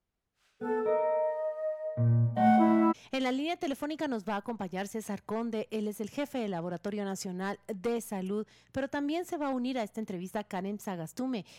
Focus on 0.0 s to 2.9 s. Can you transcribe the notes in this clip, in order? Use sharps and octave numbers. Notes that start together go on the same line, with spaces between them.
B3 A4
A#4 D#5
A#2
A3 D#5 F#5
E4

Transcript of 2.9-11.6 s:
En la línea telefónica nos va a acompañar César Conde, él es el jefe del Laboratorio Nacional de Salud, pero también se va a unir a esta entrevista Karen Sagastume,